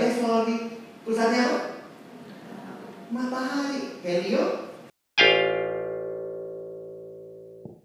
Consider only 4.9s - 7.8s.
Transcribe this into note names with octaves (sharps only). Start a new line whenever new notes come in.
A1 F4 G4 F5 G5 G#5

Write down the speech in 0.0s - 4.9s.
Eh sorry. Pusatnya apa? Matahari. Heliosentris.